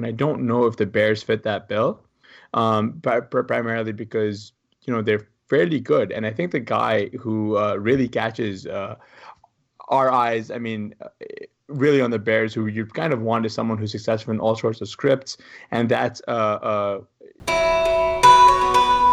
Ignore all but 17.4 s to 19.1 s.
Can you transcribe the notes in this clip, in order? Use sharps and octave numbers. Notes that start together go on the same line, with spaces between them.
F#3 E4
F#3
F#3 B4
C#5
B3
B4